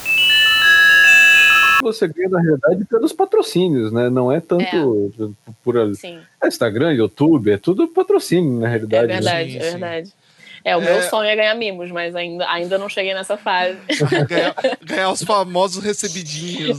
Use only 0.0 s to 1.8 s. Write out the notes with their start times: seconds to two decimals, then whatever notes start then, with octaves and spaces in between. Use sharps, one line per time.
0.06 E7
0.18 F#7
0.30 A6
0.46 E6
0.62 G#6
0.76 G#6
0.89 F7
1.04 E7
1.20 F#7
1.34 D#7
1.50 E6
1.63 C#6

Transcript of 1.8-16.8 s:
você ganha, na realidade, pelos patrocínios, né? Não é tanto por ali. Sim, É Instagram, YouTube, é tudo patrocínio, na é realidade. né? verdade, Sim, é sim. verdade. É, o É. meu sonho é ganhar mimos, mas ainda, ainda não cheguei nessa fase. Ganhar, ganhar os famosos recebidinhos,